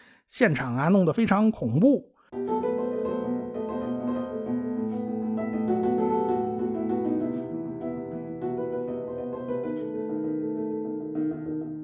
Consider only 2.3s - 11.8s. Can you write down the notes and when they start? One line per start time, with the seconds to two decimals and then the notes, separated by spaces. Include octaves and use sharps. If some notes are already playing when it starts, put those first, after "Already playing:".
2.32 B2 G4
2.47 F#3 A4
2.58 A4
2.63 A3 B4
2.78 B2 C5
2.91 A3 D#5
3.05 F#3 C5
3.24 B2
3.40 B2
3.54 A3 D#5
3.69 B2 C5
3.81 B2 D#5
4.00 B2
4.08 C5
4.15 B2 D#5
4.30 A3
4.46 B2
4.61 A3
4.76 A2
4.92 B3
5.07 A2
5.22 A2
5.37 A2 E5
5.53 A2 D#5
5.68 F#3 F#4
5.83 B3 F#4
5.98 F#3 A4
6.08 A4
6.13 B3 G4
6.29 A2 F#4
6.44 A2
6.59 A2 F#4
6.74 A2 E4
6.89 B3 F#4
7.05 B3 D#4
7.20 C3 E4
7.35 C3
7.51 E3
7.66 C3
7.80 B3 E4
7.96 C3
8.11 E3
8.27 E3
8.42 C3 F#4
8.57 E3 B4
8.72 B3 B4
8.87 C3 D#5
9.03 C3 C5
9.18 B3 D#5
9.33 B3 C5
9.48 C3 B4
9.63 D#3 B4
9.78 A3
9.94 A3
10.09 D#3
10.24 D#3
10.40 A3
10.55 A3
10.70 A3
10.85 D#3
11.00 D#3
11.15 D#3
11.31 D#3
11.46 D#3
11.61 D#3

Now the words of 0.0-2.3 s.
现场啊弄得非常恐怖。